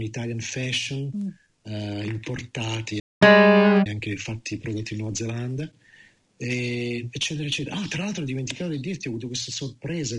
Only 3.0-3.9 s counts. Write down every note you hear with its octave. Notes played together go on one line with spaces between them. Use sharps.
G3 G#3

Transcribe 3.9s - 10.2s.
anche fatti prodotti in Nuova Zelanda e- eccetera eccetera. Ah tra l'altro ho dimenticato di dirti ho avuto questa sorpresa